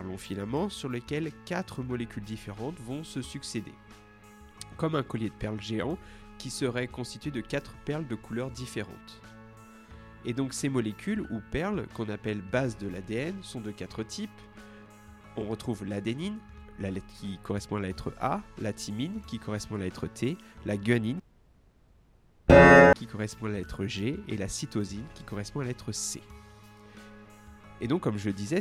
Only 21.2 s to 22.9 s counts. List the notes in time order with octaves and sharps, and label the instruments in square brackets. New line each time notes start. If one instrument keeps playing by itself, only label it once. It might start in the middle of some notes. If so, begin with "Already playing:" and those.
[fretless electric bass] F2 [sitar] C#3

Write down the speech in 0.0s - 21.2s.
un long filament sur lequel quatre molécules différentes vont se succéder. Comme un collier de perles géant qui serait constitué de quatre perles de couleurs différentes. Et donc ces molécules ou perles qu'on appelle base de l'ADN sont de quatre types. On retrouve l'adénine, la lettre qui correspond à la lettre A, la thymine qui correspond à la lettre T, la guanine